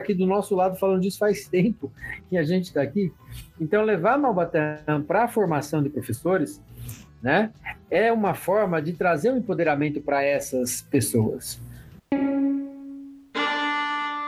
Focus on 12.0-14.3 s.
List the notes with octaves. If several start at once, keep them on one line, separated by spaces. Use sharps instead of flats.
C#4
D4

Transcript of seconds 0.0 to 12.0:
aqui do nosso lado falando disso faz tempo que a gente está aqui? Então, levar Malbatan para a formação de professores né, é uma forma de trazer um empoderamento para essas pessoas,